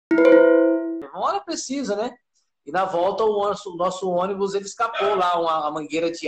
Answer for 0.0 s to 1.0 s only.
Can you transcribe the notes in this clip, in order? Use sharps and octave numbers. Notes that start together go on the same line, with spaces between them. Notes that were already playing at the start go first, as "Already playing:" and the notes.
E4
B4
C5
E4